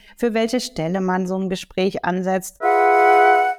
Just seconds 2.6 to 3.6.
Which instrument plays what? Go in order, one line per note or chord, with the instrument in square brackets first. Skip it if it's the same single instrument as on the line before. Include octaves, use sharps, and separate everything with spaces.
[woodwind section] F4 G#4 B4 E5 F#5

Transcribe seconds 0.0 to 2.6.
für welche Stelle man so ein Gespräch ansetzt.